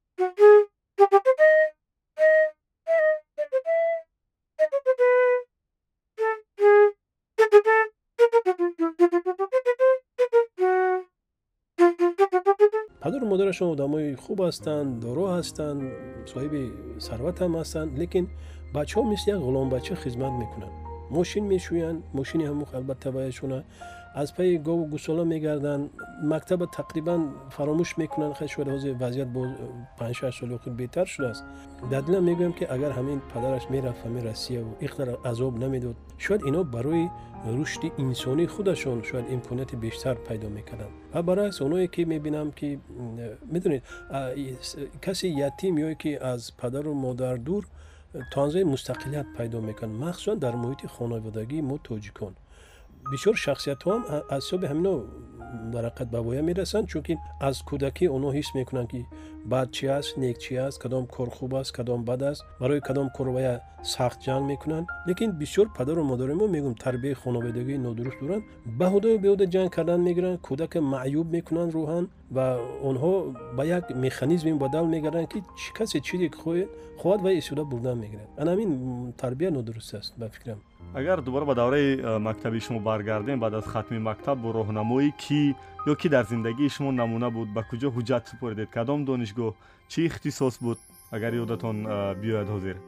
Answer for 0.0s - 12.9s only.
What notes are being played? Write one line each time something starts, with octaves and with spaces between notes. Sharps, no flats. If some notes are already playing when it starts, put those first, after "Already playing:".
F#4
G#4
G4
G4
C5
D#5
D#5
E5
D#5
D5
C5
E5
D#5
C#5
C5
B4
A4
G#4
A4
G#4
A4
A#4
A#4
F#4
F4
E4
F4
F4
F#4
G4
C5
B4
C5
B4
A#4
F#4
F4
F4
G4
F#4
G4
G#4
A4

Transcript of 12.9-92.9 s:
падару модарашон одамои хуб ҳастанд доро ҳастанд соҳиби сарват ҳам ҳастанд лекин бачаҳо мисли як ғуломбача хизмат мекунанд мошин мешӯянд мошини ҳамух албатта ваяшона аз пайи гову гусола мегарданд мактаба тақрибан фаромӯш мекунанд хай шояд ҳозир вазъият бо панҷшаш соли охир беҳтар шудааст дар дилам мегӯям ки агар ҳамин падараш мерафт ҳамин россияву иқдар азоб намедод шояд ино барои рушди инсонии худашон шояд имконияти бештар пайдо мекарданд ва баръакс оное ки мебинам ки медонед каси ятим ё ки аз падару модар дур то анзои мустақилият пайдо мекунанд махсусан дар муҳити хонаводагии мо тоҷикон. Бисёр шахсиятҳоам аз ҳисоби ҳамино дар ҳақиқат ба воя мерасанд чунки аз кӯдакӣ онҳо ҳис мекунанд ки бад чи аст нек чи аст кадом кор хуб аст кадом бад аст. барои кадом кор вая сахт ҷанг мекунанд. лекин бисёр падару модари мо мегӯм тарбияи хонаводагии нодуруст доранд баҳудаю беҳуда ҷанг кардан мегиранд кӯдака маъюб мекунанд рӯҳан ва онҳо ба як механизми бадал мегарданд ки касе чизе хоҳад вай истифода бурдан мегирад. ана ҳамин тарбия нодуруст аст ба фикрам. агар дубора ба давраи э, мактаби шумо баргардем баъд аз хатми мактаб бо роҳнамоӣ кӣ ё ки дар зиндагии шумо намуна буд ба куҷо ҳуҷҷат супоридед кадом донишгоҳ чӣ ихтисос буд агар ёдатон биёяд ҳозир?